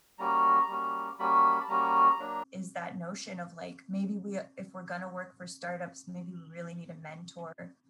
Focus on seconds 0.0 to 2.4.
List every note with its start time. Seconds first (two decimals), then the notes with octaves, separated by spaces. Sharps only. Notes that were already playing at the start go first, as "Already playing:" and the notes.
0.19 G3 A#3 C#4 F#4 A#5
0.69 G3 A#3 C#4 F#4
1.19 G3 A#3 C#4 F#4 B5
1.61 A5
1.69 G3 A#3 C#4 F#4 A#5
2.19 F#3 A#3 D4